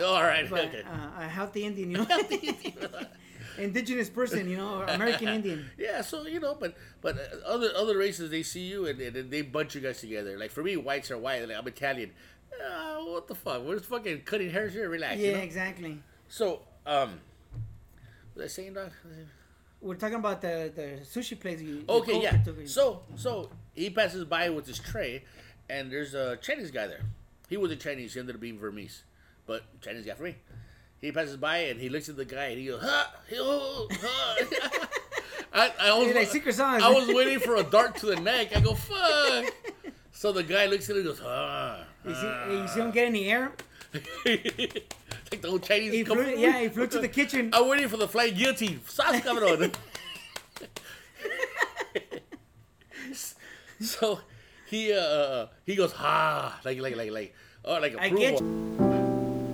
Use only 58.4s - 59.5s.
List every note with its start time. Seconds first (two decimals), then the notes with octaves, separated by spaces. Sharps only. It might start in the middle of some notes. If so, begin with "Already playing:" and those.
Already playing: E3 A3 E4
58.78 B2 G3 C4 E4 G4